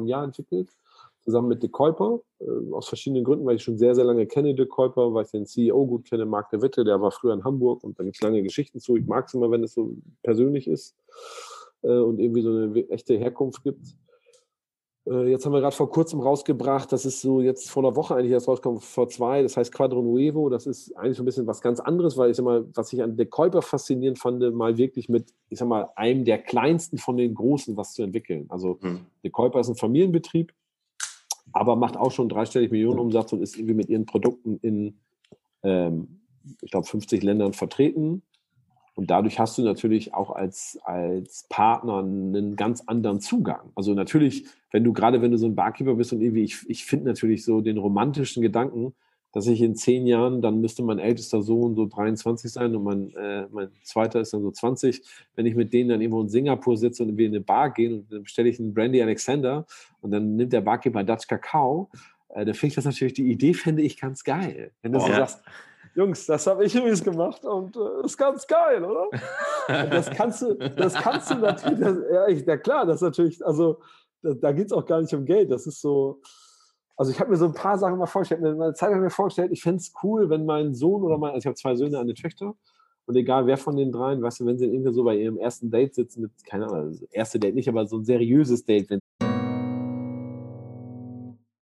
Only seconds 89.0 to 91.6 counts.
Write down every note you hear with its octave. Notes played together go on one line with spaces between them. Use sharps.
G#2 B2 A#3 C#5